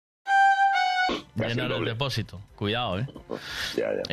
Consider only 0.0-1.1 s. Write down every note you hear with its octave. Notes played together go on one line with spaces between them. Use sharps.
G5
F#5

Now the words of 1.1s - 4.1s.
Casi Llenar el depósito. Cuidado, ¿eh? Ya, ya.